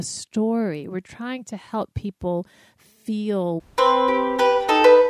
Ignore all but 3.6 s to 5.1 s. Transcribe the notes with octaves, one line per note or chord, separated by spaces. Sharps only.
C4 B4
G4
G4 B4
D#4 A4
B4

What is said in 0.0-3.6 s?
story. We're trying to help people feel